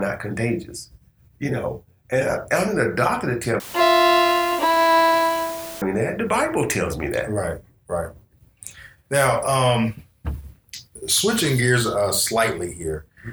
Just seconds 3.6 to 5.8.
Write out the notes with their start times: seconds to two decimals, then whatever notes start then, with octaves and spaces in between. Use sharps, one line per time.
3.75 F4 E5
4.60 E4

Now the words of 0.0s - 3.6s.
not contagious, you know. And I, I don't need a doctor to tell